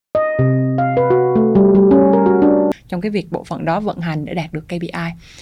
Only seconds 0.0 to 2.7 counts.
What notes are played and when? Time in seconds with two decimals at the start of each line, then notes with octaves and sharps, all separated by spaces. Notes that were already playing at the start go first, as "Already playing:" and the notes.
0.15 D#5
0.39 C3
0.78 F5
0.97 B4
1.10 F#4
1.36 A3
1.55 G3
1.75 G3
1.91 C#4
2.13 A#4
2.26 F#4
2.42 D4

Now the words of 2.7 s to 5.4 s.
trong cái việc bộ phận đó vận hành để đạt được KPI